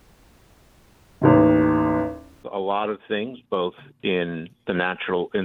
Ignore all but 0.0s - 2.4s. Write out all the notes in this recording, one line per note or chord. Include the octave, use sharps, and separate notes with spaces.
A1 D#2 D#3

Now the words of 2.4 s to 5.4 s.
a lot of things, both in the natural in